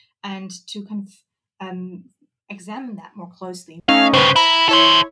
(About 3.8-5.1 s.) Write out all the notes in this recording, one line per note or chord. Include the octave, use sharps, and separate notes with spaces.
A3 C#4 D#4 F5
G2 C#3 B4 C5
E4 A#5 B5
E4 A4 C5 C#5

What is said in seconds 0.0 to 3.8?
and to kind of um, examine that more closely.